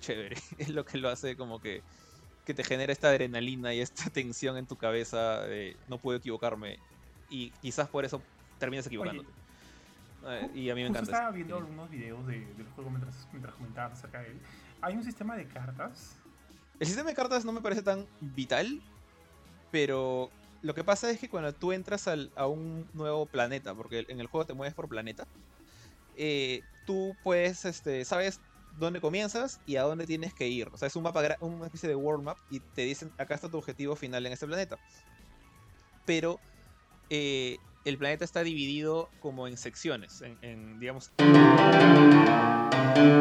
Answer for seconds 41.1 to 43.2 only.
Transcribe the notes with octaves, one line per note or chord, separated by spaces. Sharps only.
D3 F3
C3 E3
E3 G3
G3
D3 F3
D3
A2
A#2
C3
D3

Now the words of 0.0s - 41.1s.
chévere. Es lo que lo hace como que, que te genera esta adrenalina y esta tensión en tu cabeza de no puedo equivocarme. Y quizás por eso terminas equivocándote. Eh, y a mí me encanta. estaba viendo algunos videos de, del juego mientras, mientras comentabas acerca de él. Hay un sistema de cartas. El sistema de cartas no me parece tan vital, pero lo que pasa es que cuando tú entras a un nuevo planeta, porque en el juego te mueves por planeta, eh, tú puedes, este, sabes dónde comienzas y a dónde tienes que ir. O sea, es un mapa, una especie de world map y te dicen, acá está tu objetivo final en este planeta. Pero eh, el planeta está dividido como en secciones, en, digamos,